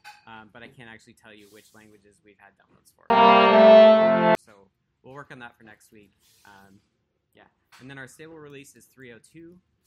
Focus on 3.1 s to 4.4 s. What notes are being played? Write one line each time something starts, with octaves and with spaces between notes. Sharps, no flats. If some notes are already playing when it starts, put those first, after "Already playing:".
Already playing: C3 G3 A#3
A3
C3 F3 A3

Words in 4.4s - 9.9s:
So we'll work on that for next week. Um, yeah, And then our stable release is 302,